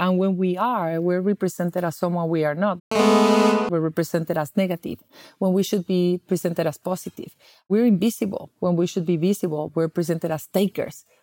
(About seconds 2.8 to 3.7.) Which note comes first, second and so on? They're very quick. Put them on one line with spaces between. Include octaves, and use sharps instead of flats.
A3 G#3 B3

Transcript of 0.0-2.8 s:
And when we are, we're represented as someone we are not.